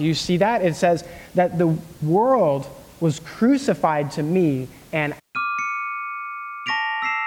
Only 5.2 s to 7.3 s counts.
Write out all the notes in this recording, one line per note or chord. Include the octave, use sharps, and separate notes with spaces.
D6 F6 D#7
C#7
A5 C#6 A#6 B6 D7 F7
E6 B6 C7 E7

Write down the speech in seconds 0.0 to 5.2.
you see that? It says that the world was crucified to me and